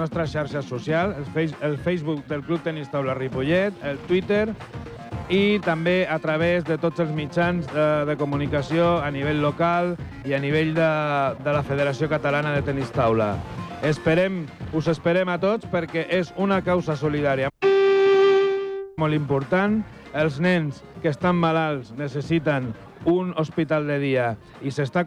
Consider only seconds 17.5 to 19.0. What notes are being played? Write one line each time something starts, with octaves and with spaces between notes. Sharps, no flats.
G4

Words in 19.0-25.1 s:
molt important. Els nens que estan malalts necessiten un hospital de dia i s'està